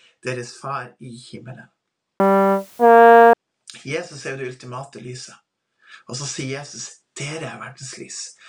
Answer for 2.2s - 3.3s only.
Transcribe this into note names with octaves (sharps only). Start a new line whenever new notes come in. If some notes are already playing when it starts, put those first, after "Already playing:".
Already playing: G3
A#3